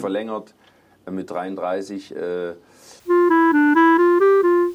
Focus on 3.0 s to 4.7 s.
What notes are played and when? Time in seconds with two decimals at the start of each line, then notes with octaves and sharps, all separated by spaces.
3.08 F4
3.30 E4
3.53 D4
3.75 E4
3.98 F4
4.20 G4
4.43 F4